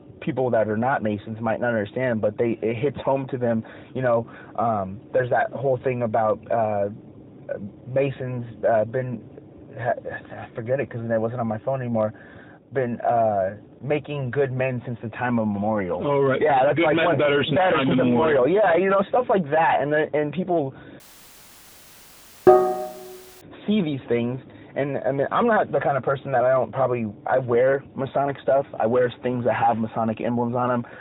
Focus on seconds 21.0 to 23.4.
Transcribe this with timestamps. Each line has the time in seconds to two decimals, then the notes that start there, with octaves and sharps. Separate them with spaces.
22.47 F#4 D#5